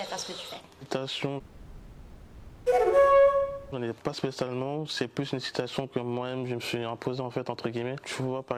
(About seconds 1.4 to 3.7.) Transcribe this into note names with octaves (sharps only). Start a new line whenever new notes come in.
B4
F#5
A4
F#4
C#5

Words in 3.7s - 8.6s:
j'en ai pas spécialement. C'est plus une citation que moi-même je me suis imposée en fait entre guillemets. Tu vois par